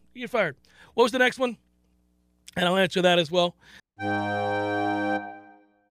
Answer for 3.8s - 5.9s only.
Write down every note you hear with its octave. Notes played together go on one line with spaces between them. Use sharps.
G#2 G5